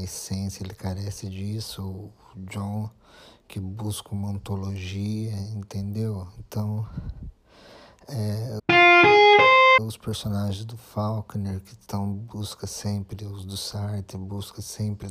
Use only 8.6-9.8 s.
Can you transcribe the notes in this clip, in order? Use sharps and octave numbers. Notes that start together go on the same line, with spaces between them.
F4
G#4
C5